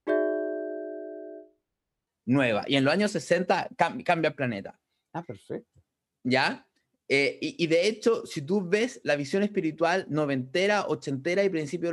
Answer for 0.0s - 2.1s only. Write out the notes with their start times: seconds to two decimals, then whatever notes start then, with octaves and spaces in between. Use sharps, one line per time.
0.07 D#4 F#4 G#4 D5 E5 G6